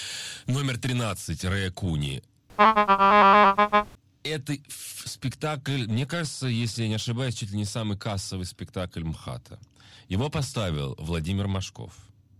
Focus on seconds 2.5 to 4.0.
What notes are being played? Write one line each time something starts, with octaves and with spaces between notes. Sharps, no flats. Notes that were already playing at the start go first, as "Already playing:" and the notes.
G#3
A3
G#3
G3
G3
G#3
G3
G#3
G3
G#3
G#3